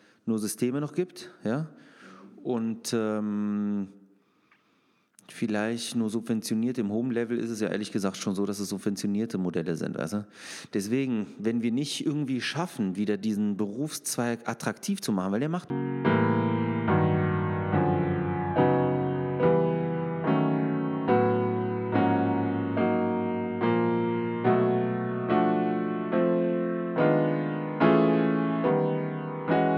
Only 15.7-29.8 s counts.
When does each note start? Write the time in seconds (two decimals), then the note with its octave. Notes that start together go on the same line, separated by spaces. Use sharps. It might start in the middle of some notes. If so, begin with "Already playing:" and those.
Already playing: C#3 F#3 A#3
16.04 A2 E3 G3 A#3
16.88 G2 D#3 F#3
17.72 F#2 D3 F3
18.56 C#3 F#3 B3 D#4
19.40 E3 G3 B3
20.24 D#3 F#3 A3 C#4
21.08 A2 F#3 B3
21.92 G#2 F3 A#3 C#4 F#4
22.77 F#3 A#3 D#4
23.61 A#2 F3 A#3
24.44 B2 F#3 A3
25.28 F3 A3 D4 F#4
26.12 F3 A3 C4
26.96 D#3 G#3 B3 D4 F4
27.80 E3 A3 C#4 F4 G#4
28.64 D#3 G3 B3
29.48 E3 G#3 C#4 F#4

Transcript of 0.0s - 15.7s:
nur Systeme noch gibt, ja. Und ähm, vielleicht nur subventioniert. Im Home-Level ist es ja ehrlich gesagt schon so, dass es subventionierte Modelle sind. Also deswegen, wenn wir nicht irgendwie schaffen, wieder diesen Berufszweig attraktiv zu machen, weil der macht